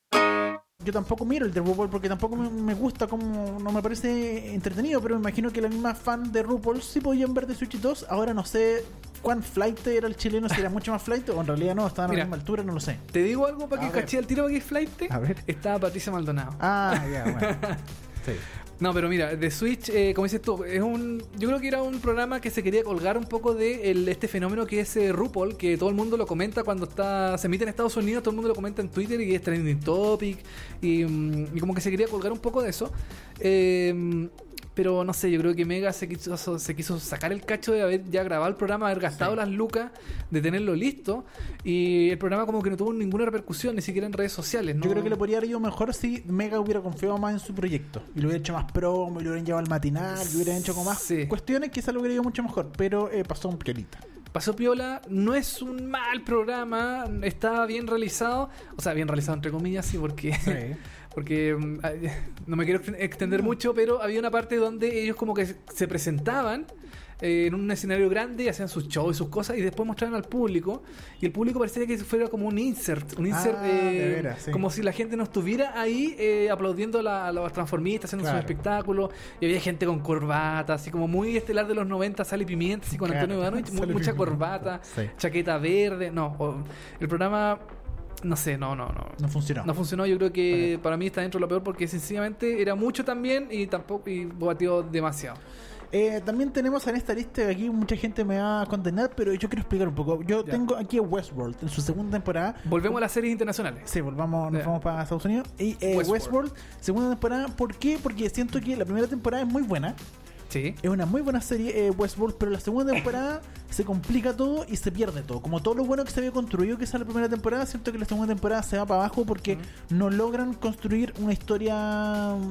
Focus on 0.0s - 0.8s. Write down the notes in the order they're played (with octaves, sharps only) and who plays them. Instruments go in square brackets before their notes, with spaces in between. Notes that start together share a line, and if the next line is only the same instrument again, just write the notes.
[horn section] G#2 G#3 [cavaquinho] D#4 G#4 D#5 C#6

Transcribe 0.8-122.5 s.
yo tampoco miro el de RuPaul porque tampoco me, me gusta, como no me parece entretenido, pero me imagino que la misma fan de RuPaul sí podían ver de Switch 2. Ahora no sé cuán flight era el chileno, si era mucho más flight o en realidad no, estaban a Mira. la misma altura, no lo sé. Te digo algo para A que caché el tiro para que es flight. A ver. Estaba Patricia Maldonado. Ah, ya, bueno. Sí. No, pero mira, The Switch, eh, como dices tú, es un. Yo creo que era un programa que se quería colgar un poco de el- este fenómeno que es eh, RuPaul, que todo el mundo lo comenta cuando está se emite en Estados Unidos, todo el mundo lo comenta en Twitter y es trending topic. Y, mm, y como que se quería colgar un poco de eso. Eh, pero no sé, yo creo que Mega se quiso, se quiso sacar el cacho de haber ya grabado el programa, haber gastado las lucas, de tenerlo listo. Y el programa como que no tuvo ninguna repercusión, ni siquiera en redes sociales. Yo ¿no? creo que le podría haber ido mejor si Mega hubiera confiado más en su proyecto y lo hubiera hecho más promo, y lo hubieran llevado al matinal, y hubieran hecho con más Sí. cuestiones, quizás lo hubiera ido mucho mejor, pero eh, pasó un piolita. Pasó Piola, no es un mal programa, está bien realizado, o sea, bien realizado entre comillas, sí, porque, porque mm, ay, no me quiero extender mucho, pero había una parte donde ellos como que se presentaban eh, en un escenario grande y hacían sus shows y sus cosas y después mostraban al público y el público parecía que fuera como un insert, un insert Ah, eh, de veras, sí. como si la gente no estuviera ahí eh, aplaudiendo a, los transformistas, haciendo Claro. su espectáculo y había gente con corbata, así como muy estelar de los 90, Sale Pimienta, así con Claro. Antonio Ivanovich, mucha corbata, Sí. chaqueta verde, no, el programa, no sé, no, no, no. No funcionó. No funcionó, yo creo que para mí está dentro de lo peor porque sencillamente era mucho también y tampoco y batió demasiado. Eh, también tenemos en esta lista aquí mucha gente me va a condenar, pero yo quiero explicar un poco. Yo Ya. tengo aquí a Westworld en su segunda temporada. Volvemos a las series internacionales. Sí, volvamos, nos Ya. vamos para Estados Unidos. Y eh, Westworld. Westworld. segunda temporada. ¿Por qué? Porque siento que la primera temporada es muy buena. Sí. Es una muy buena serie, eh, Westworld, pero la segunda temporada se complica todo y se pierde todo. Como todo lo bueno que se había construido que es la primera temporada, siento que la segunda temporada se va para abajo porque no logran construir una historia